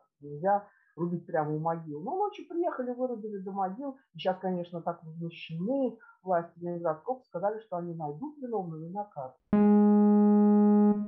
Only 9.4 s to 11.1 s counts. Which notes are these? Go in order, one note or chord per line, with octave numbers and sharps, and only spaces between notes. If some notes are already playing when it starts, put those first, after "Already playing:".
G#3